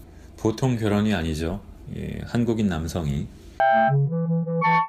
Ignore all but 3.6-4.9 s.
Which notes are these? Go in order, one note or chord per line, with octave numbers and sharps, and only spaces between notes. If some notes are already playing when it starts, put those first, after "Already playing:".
Already playing: E5 G5
A3
C#3
E3
E3
E3
E3 A5 C#6